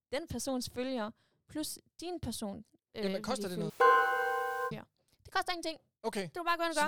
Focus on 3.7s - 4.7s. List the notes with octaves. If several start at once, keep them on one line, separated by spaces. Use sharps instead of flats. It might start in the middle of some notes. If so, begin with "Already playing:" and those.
A#4 B4 G5 C6 F#6 G6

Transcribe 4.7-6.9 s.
følgere. Det koster ingenting. Okay, Du kan bare gå ind og så gøre.